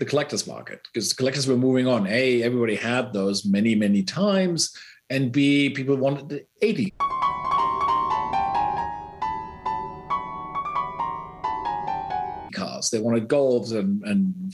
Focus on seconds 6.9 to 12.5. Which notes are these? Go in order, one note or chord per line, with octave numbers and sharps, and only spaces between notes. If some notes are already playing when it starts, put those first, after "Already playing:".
C#6
C6
B5 C#6
C6
C#6
A#5 C6
C#6
A#5 C6
A5 B5
G5 A5
G#5 A#5
G#5 A#5
A5 B5
A5 B5
B5 C#6
C#6
D6
B5 C#6
A#5 C6
A5 B5
G#5 A#5
G5 A5
F#5 G#5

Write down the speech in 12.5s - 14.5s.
cars. They wanted Golfs and, and